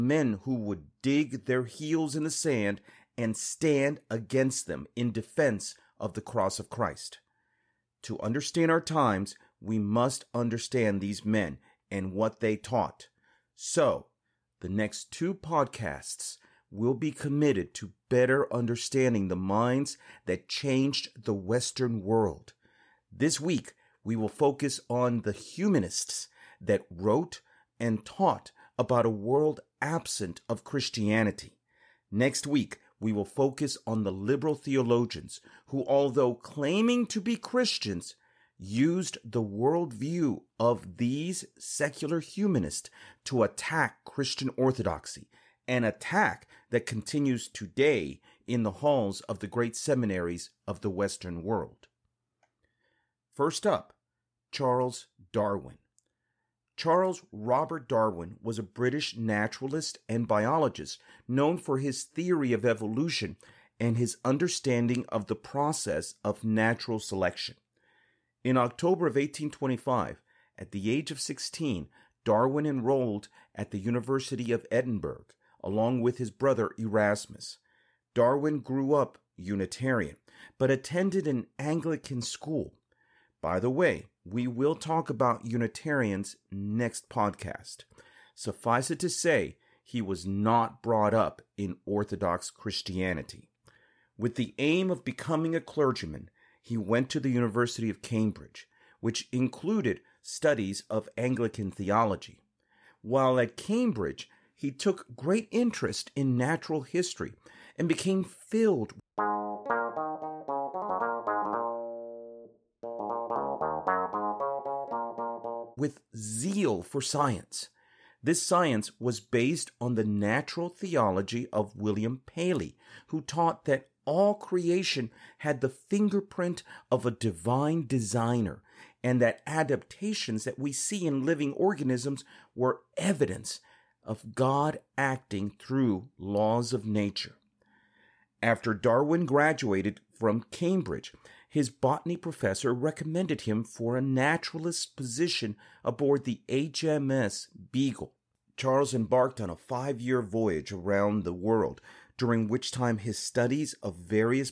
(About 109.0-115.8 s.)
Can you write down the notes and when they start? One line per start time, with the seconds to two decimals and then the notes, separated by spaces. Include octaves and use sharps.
109.18 G#2 G#3
109.66 C#4
109.70 A#2 A#3
109.96 D#3 D#4
110.22 D#3 D#4
110.48 C#3 C#4
110.74 F#3
110.82 G#3
110.89 F#2 F#3
111.00 A#2 A#3
111.27 G#2 G#3
111.45 G#2
111.53 A#2
112.83 A#2
112.99 G#2
113.10 A#2
113.30 A#2
113.36 C#2 C#3
113.61 D#2 D#3
113.87 F#2 F#3
114.13 G#2 G#3
114.40 C#3 C#4
114.65 C#3 C#4
114.88 C#4
114.91 A#2 A#3
115.18 A#2 A#3
115.44 A#2